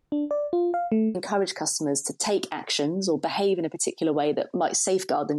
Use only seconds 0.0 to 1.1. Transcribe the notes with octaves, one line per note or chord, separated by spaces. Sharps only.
D4
D5
F4
F5
A3